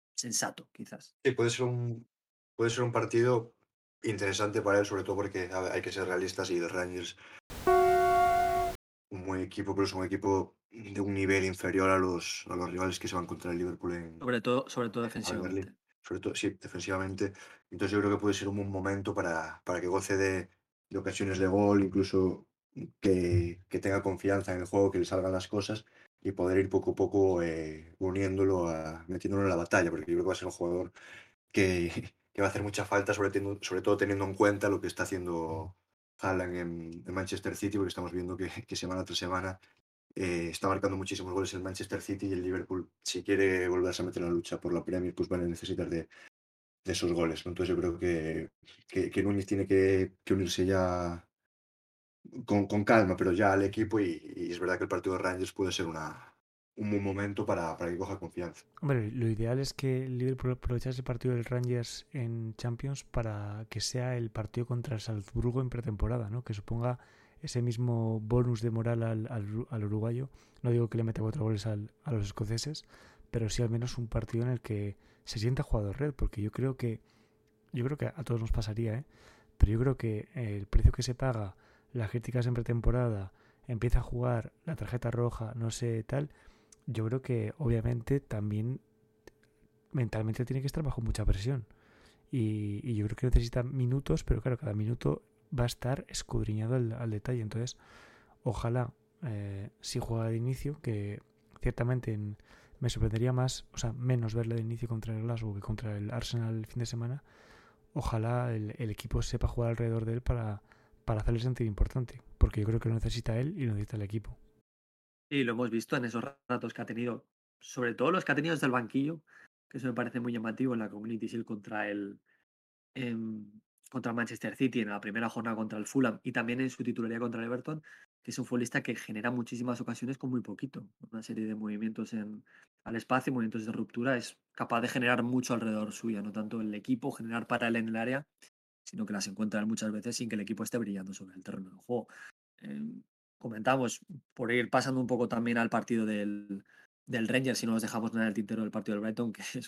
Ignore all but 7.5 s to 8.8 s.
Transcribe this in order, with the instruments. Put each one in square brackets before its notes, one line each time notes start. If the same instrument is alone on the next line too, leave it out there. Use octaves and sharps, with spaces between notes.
[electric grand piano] F#4 [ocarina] F5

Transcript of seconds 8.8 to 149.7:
un buen equipo, pero es un equipo de un nivel inferior a los, a los rivales que se van contra el Liverpool en. Sobre todo, sobre todo defensivamente. Sobre todo, sí, defensivamente. Entonces yo creo que puede ser un buen momento para, para que goce de, de ocasiones de gol, incluso que, que, tenga confianza en el juego, que le salgan las cosas y poder ir poco a poco eh, uniéndolo, a, metiéndolo en la batalla, porque yo creo que va a ser un jugador que, va a hacer mucha falta, sobre, todo teniendo en cuenta lo que está haciendo Haaland en, Manchester City, porque estamos viendo que, semana tras semana eh, está marcando muchísimos goles en Manchester City y el Liverpool, si quiere volverse a meter la lucha por la Premier, pues van a necesitar de, esos goles. Entonces yo creo que, que, Núñez tiene que, unirse ya con, calma, pero ya al equipo y, es verdad que el partido de Rangers puede ser una, un buen momento para, para que coja confianza. Hombre, lo ideal es que Liverpool aprovechase el partido del Rangers en Champions para que sea el partido contra el Salzburgo en pretemporada, ¿no? Que suponga ese mismo bonus de moral al, al, uruguayo. No digo que le meta cuatro goles a los escoceses, pero sí al menos un partido en el que se sienta jugador red, porque yo creo que yo creo que a todos nos pasaría, ¿eh? Pero yo creo que el precio que se paga, las críticas en pretemporada, empieza a jugar la tarjeta roja, no sé tal, yo creo que obviamente también mentalmente tiene que estar bajo mucha presión. Y, yo creo que necesita minutos, pero claro, cada minuto va a estar escudriñado al, detalle. Entonces, ojalá eh, si juega de inicio, que ciertamente me sorprendería más, o sea, menos verle de inicio contra el Glasgow que contra el Arsenal el fin de semana. Ojalá el, el equipo sepa jugar alrededor de él para, para hacerle sentir importante, porque yo creo que lo necesita él y lo necesita el equipo. Y lo hemos visto en esos ratos que ha tenido, sobre todo los que ha tenido desde el banquillo, que eso me parece muy llamativo en la Community Shield contra el, em, contra Manchester City, en la primera jornada contra el Fulham y también en su titularidad contra el Everton, que es un futbolista que genera muchísimas ocasiones con muy poquito. Una serie de movimientos en, al espacio, movimientos de ruptura, es capaz de generar mucho alrededor suya, no tanto el equipo, generar para él en el área, sino que las encuentra muchas veces sin que el equipo esté brillando sobre el terreno del juego. Eh, comentamos, por ir pasando un poco también al partido del, del Rangers, si no nos dejamos nada el tintero del partido del Brighton, que es